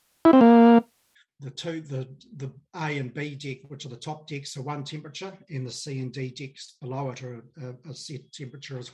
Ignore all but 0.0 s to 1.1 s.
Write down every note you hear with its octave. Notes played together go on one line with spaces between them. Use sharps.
E4
C4
A#3